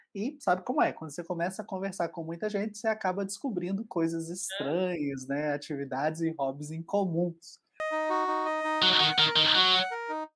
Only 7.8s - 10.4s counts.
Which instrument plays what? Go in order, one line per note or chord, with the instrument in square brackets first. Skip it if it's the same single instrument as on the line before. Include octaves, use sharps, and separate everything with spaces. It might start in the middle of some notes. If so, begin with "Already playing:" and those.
Already playing: [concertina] D#5
D#4
F#4
D#4
D#5
D#4
[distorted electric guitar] F#3 [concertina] F#4
[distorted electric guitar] D#3 [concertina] F#5
[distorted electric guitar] D#3 [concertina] A#4
[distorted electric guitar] D#3 [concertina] D#4
[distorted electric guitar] F#3 [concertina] F#4
[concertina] F#5
A#4
D#4